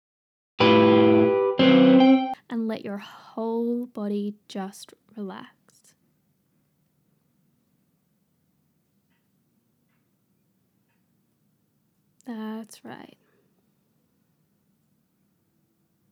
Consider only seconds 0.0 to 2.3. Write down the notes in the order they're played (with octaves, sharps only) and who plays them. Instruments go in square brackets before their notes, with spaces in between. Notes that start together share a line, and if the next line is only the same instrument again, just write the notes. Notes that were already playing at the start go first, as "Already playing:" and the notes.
[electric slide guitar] A2 E4 F4 [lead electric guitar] G4 B4
[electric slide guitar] F#3 C#4 B4 [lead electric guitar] C4
[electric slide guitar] G5